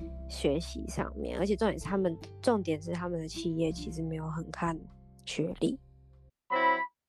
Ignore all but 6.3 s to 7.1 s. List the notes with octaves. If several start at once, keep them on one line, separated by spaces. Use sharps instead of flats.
F#3 C4 E4 B5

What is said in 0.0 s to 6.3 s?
学习上面，而且重点是他们重点是他们的企业其实没有很看学历，